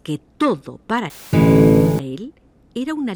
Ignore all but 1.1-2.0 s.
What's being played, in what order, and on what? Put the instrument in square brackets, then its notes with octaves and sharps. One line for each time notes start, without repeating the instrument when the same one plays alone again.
[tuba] A1 [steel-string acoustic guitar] D3 E3 G#3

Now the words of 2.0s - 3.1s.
él era una